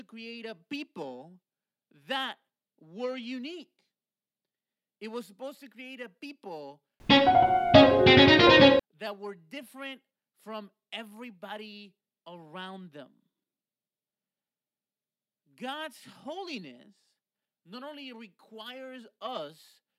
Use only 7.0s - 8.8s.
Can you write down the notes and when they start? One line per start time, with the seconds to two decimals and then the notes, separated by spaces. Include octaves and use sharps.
7.10 C#4 C#5
7.27 F#5
7.35 F5
7.42 F#5
7.75 C#4 D#5
7.83 C5
7.91 G#4
7.99 F#4
8.07 C4
8.17 C#4
8.28 D#4
8.39 F4 A#4
8.47 C5
8.49 D#4
8.55 C#5
8.61 C#4 C5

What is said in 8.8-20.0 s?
that were different from everybody around them. God's holiness not only requires us